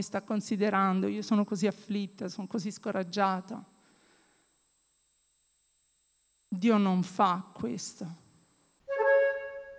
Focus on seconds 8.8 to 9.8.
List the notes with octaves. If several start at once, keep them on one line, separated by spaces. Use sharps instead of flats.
C#5
A4
C#5